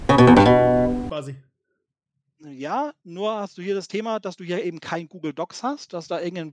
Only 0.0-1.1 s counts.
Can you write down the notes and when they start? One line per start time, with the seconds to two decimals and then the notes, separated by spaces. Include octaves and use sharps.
0.09 C#3
0.18 B2
0.27 E2
0.36 G2
0.46 B2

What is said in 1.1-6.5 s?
quasi. Ja, nur hast du hier das Thema, dass du hier eben kein Google Docs hast, dass da irgendein